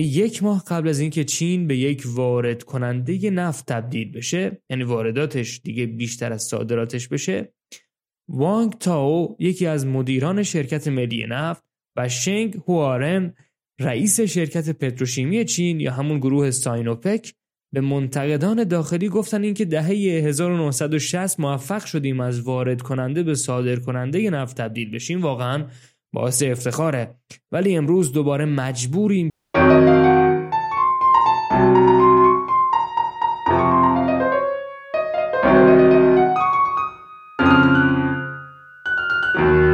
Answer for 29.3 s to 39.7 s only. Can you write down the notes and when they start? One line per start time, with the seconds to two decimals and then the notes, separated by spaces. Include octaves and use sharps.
29.54 F2 D#3 F#3 C#5
29.70 D#5
29.87 F5
30.04 F#5
30.52 A5
30.71 C#6
30.77 C6
31.01 C6
31.14 A#5
31.26 A5
31.50 C2 C3 F#3 A5
31.75 A#5
31.87 A#5
32.00 C6
32.17 C6
32.24 C#6
32.48 C6
32.73 A#5
32.97 A#5
33.22 A#5
33.46 F2 C3 F3 A#5
33.59 C#6
33.71 C6
33.83 A#5
33.96 F5
34.08 D#5
34.20 C5
34.32 C#5
34.94 D#5
35.14 F5
35.18 D#5
35.33 C5
35.43 C2 C3 D#3 F#3 C#5
35.55 C5
35.67 D#5
35.79 D#5
35.91 D#5
36.17 F#5
36.36 D#6
36.40 C#6
36.53 C#6
36.65 C#6
36.77 D#6
37.39 F2 C#3 F3 F6
37.46 D#6
37.50 F6
37.63 F6
37.75 F#6
38.86 F#6
38.98 F6
39.10 F6
39.23 F#6
39.34 D#2 D#3 F#3